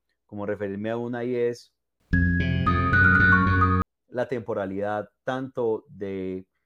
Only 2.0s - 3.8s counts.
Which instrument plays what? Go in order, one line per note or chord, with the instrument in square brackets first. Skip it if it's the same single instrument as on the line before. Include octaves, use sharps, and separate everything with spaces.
[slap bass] F2 [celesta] G#6
[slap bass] C3
[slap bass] F2 [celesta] D#6
[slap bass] F#2 [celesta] F#6
[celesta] F6
[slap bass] F#2 [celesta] F#6
[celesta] C#6
[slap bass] F#2
[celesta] D#6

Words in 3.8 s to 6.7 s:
la temporalidad tanto de